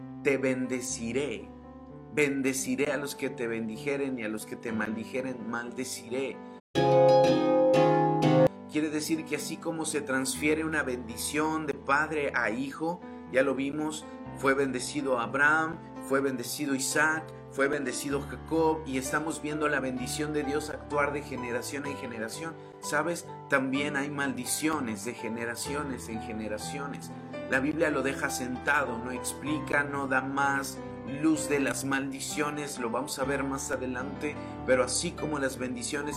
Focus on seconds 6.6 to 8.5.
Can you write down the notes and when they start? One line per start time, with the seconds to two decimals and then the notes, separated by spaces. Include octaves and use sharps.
6.75 C#3 F3 G#3 G#5
6.91 F#5
7.08 G#5
7.24 F3 C4 D#4 G#5
7.74 D#3 G#3 C#4 F4
8.22 C3 D#3 A#3 F#5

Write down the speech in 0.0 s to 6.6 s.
te bendeciré. Bendeciré a los que te bendijeren y a los que te maldijeren, maldeciré.